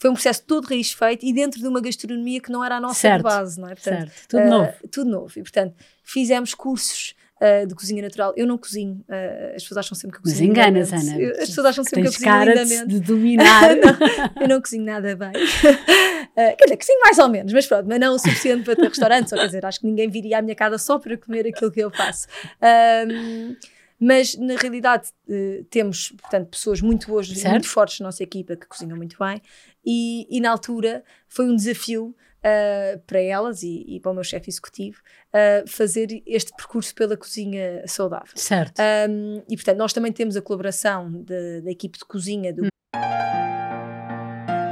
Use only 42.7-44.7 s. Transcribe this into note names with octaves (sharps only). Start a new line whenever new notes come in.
A#2 G#5
G5
F5
G5
F3
A#2
A#2
F3 F5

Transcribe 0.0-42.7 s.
Foi um processo todo raiz feito e dentro de uma gastronomia que não era a nossa certo. base, não é? Portanto, certo. Tudo uh, novo. Tudo novo. E portanto, fizemos cursos uh, de cozinha natural. Eu não cozinho, uh, as pessoas acham sempre que eu cozinho. Mas enganas, Ana. Eu, as pessoas acham sempre que eu cozinho cara lindamente. De, de dominar. não, eu não cozinho nada bem. Uh, quer dizer, cozinho mais ou menos, mas pronto, mas não o suficiente para ter restaurante. Só quer dizer, acho que ninguém viria à minha casa só para comer aquilo que eu faço. Um, mas na realidade uh, temos, portanto, pessoas muito boas, certo. muito fortes na nossa equipa que cozinham muito bem e, e na altura foi um desafio uh, para elas e, e, para o meu chefe executivo uh, fazer este percurso pela cozinha saudável. Certo. Um, e portanto, nós também temos a colaboração de, da equipe de cozinha do uhum.